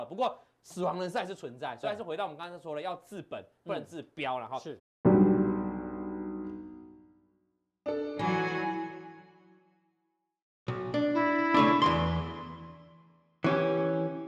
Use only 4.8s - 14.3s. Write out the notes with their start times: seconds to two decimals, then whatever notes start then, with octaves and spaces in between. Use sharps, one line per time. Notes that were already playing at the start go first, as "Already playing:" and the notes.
5.05 B1 G2 F#3 G3
7.86 D4 A4
8.19 E3 F#3 F#4 G#5
10.68 B1
10.94 D4
11.14 E4
11.54 C#3 A3 D4
11.82 E2 E3 C6
13.44 E3 C#4 G4